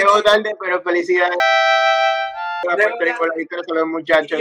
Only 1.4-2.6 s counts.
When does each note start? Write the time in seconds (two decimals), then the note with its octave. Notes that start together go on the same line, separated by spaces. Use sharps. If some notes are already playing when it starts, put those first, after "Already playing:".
Already playing: E5 G5
2.33 F5 A5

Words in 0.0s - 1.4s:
Llegó tarde, pero felicidades